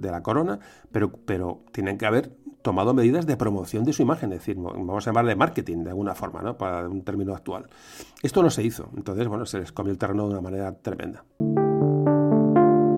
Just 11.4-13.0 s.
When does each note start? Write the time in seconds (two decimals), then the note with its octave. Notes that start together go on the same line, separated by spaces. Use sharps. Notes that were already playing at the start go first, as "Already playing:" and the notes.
Already playing: D3 A3 E4
11.57 G4
11.81 D3
12.07 D4
12.31 A3
12.56 F4